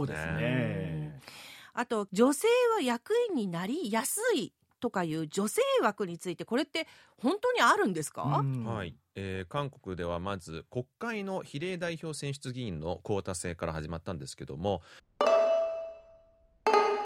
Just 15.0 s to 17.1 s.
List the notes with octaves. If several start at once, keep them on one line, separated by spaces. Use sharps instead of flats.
D5
E5
A4
G#4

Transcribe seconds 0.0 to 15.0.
そうですね。あと女性は役員になりやすいとかいう女性枠についてこれって本当にあるんですか、うん。はい。えー韓国ではまず国会の比例代表選出議員のクオータ制から始まったんですけども、